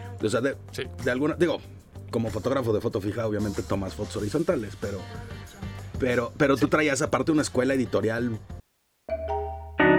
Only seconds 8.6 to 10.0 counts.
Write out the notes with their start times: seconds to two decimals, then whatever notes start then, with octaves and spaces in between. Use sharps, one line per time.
9.09 D#2 E5
9.28 G#4 G5 A#5
9.80 D3 F#3 C4 D4 D#4 F#4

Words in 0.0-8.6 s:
O sea, de, Sí. de alguna. Digo, como fotógrafo de foto fija, obviamente tomas fotos horizontales, pero. Pero, pero tú traías aparte una escuela editorial